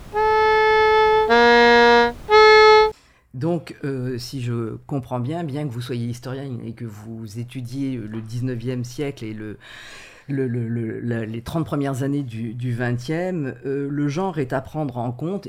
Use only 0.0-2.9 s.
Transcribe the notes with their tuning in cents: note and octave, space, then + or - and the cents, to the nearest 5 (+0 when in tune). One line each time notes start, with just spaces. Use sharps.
A4 -25
A#3 +30
A4 -35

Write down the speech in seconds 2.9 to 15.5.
Donc, euh, si je comprends bien, bien que vous soyez historien et que vous étudiez le 19e siècle et le, les 30 premières années du, du 20e, euh, le genre est à prendre en compte